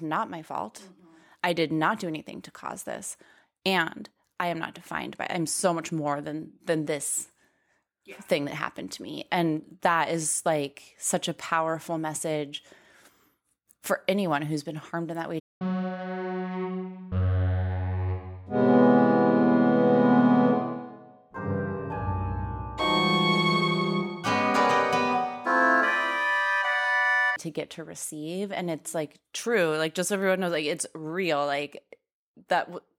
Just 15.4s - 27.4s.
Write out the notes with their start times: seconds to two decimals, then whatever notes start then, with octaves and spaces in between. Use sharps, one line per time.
15.61 F#3
17.12 F#2
18.49 A2 C3 E3 G#3 B3
21.34 G2 C#3 E3 G4 A#4 C5
21.90 B1 F#2 A2 D4 G#5
22.79 E3 F3 G3 G#3 D#4 F#4 C#6
24.24 G#3 B3 C#4 G4 F#5
24.54 G#4 A#4 B4 C#5 D5 F#5
24.69 G4 D#5 F#5
24.93 B3
25.45 A3 C4 E4 F4
25.83 D5 G5 B5 D#6
26.64 D5 F#5 B5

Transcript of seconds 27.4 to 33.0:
to get to receive. And it's like true. Like just so everyone knows like it's real. Like that w-